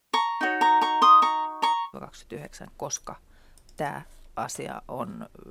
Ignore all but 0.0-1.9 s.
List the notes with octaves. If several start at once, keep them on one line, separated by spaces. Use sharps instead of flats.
A#5 C#6
D#4 F#4 C#5
A#5 C#6
A#5 C#6
C6 D#6
A#5 C#6
A#5 C#6